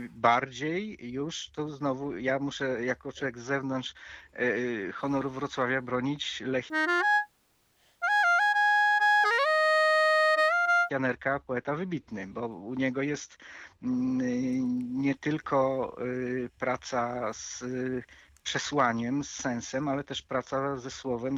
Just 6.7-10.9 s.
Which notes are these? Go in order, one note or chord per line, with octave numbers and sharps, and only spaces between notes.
D#4
F4
G#5
F5
G#5
F5
G#5
G#5
G#5
G#4
A#4
C#5
D#5
D#5
F5
F5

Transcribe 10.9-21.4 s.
Janerka, poeta wybitny, bo u niego jest mm, nie tylko y, praca z y, przesłaniem, z sensem, ale też praca ze słowem,